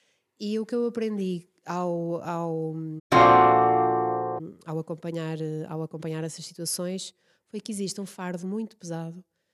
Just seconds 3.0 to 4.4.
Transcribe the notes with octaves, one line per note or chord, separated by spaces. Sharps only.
A#2 D3 F3 C4 F#4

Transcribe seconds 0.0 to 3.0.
e o que eu aprendi ao, ao,